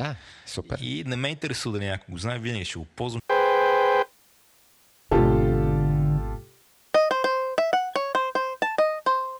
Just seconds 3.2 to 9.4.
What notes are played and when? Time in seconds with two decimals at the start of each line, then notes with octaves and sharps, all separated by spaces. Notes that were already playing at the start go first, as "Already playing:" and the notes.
3.30 G#4 B4 C5 G5
5.11 G#1 B2 D3 F4 G4 A4
6.94 D#5
7.11 C5
7.24 C5
7.58 E5
7.73 F#5
7.96 C#5
8.15 C5
8.35 C5
8.62 A5
8.78 D#5
9.06 C5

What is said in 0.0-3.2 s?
да, супер. И не ме интересува дали някой го знае, винаги ще го ползвам,